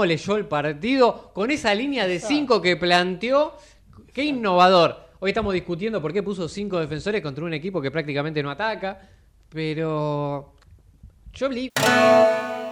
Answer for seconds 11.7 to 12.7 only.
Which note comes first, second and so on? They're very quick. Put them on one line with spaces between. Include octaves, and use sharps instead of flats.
C3 A2 A3 B3